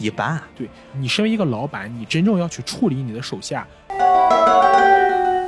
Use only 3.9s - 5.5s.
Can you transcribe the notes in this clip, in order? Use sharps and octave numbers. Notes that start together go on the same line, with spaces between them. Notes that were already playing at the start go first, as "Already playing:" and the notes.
Already playing: G4
C#5 F#5
E4
C#5 E5
C#5 F#5
G4 G5
F#5
G4 G5
F#4
F#4
F#4